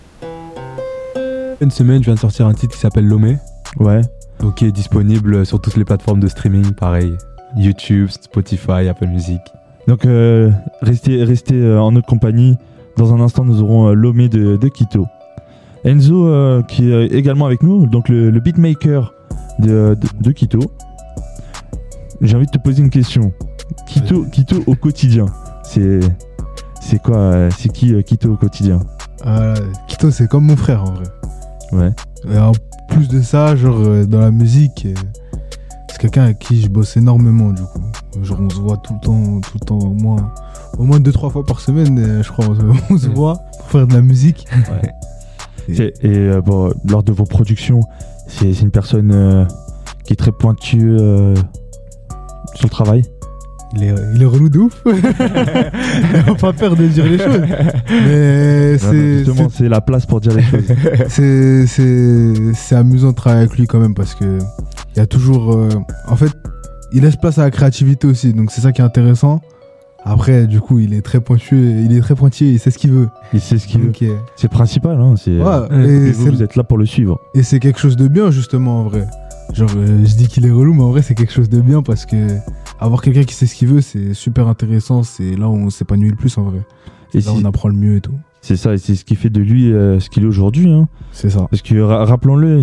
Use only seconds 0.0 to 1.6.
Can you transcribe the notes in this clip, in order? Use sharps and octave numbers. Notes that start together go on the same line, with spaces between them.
E3
C3
C5
C4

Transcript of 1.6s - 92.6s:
une semaine, je viens de sortir un titre qui s'appelle Lomé. Ouais. Donc qui est disponible sur toutes les plateformes de streaming, pareil. YouTube, Spotify, Apple Music. Donc euh, restez, restez euh, en notre compagnie. Dans un instant, nous aurons euh, Lomé de, de Kito. Enzo euh, qui est également avec nous, donc le, le beatmaker de, de. J'ai envie de te poser une question. Kito, Kito au quotidien, c'est c'est quoi euh, C'est qui euh, Kito au quotidien? Ah, Kito, c'est comme mon frère en vrai. Ouais. Et en plus de ça, genre euh, dans la musique, euh, c'est quelqu'un avec qui je bosse énormément du coup. Genre on se voit tout le temps, tout le temps au moins, au moins deux trois fois par semaine, euh, je crois, on se, voit pour faire de la musique. Et euh, bon, lors de vos productions, c'est une personne euh, qui est très pointue euh, sur le travail. Il est, il est relou de ouf. Il n'a pas peur de dire les choses. Mais c'est. justement, c'est la place pour dire les choses. c'est amusant de travailler avec lui quand même parce que il y a toujours euh, en fait il laisse place à la créativité aussi donc c'est ça qui est intéressant après du coup il est très pointueux il est très pointier il sait ce qu'il veut Il sait ce qu'il veut. Euh, C'est le principal, hein, c'est, Ouais, euh, vous, vous êtes là pour le suivre. et c'est quelque chose de bien justement en vrai genre euh, je dis qu'il est relou mais en vrai c'est quelque chose de bien parce que avoir quelqu'un qui sait ce qu'il veut c'est super intéressant c'est là où on s'épanouit le plus en vrai Et là on apprend le mieux et tout C'est ça, et c'est ce qui fait de lui euh, ce qu'il est aujourd'hui. hein. c'est ça Parce que ra- rappelons-le,